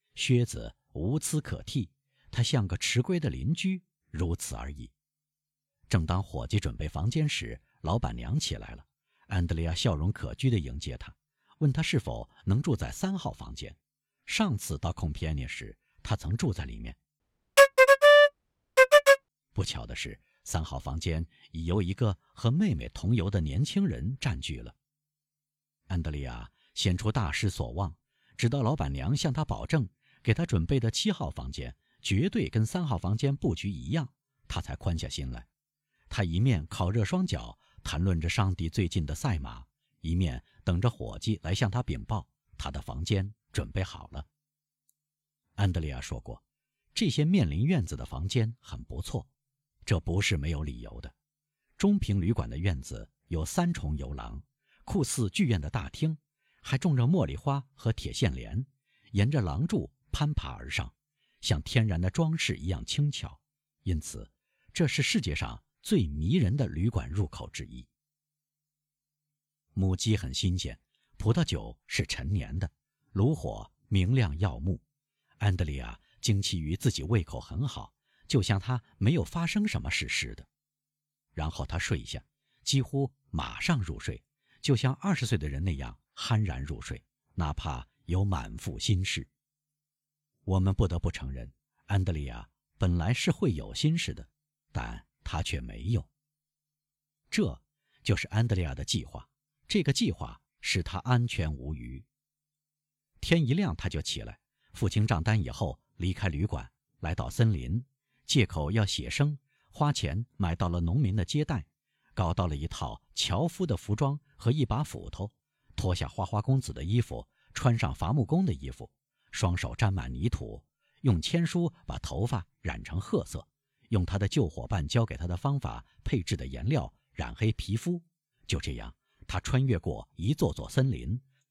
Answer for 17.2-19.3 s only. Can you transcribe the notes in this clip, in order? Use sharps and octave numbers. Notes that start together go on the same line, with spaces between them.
C#5
C5
C#5
D5
C5
D5
C#5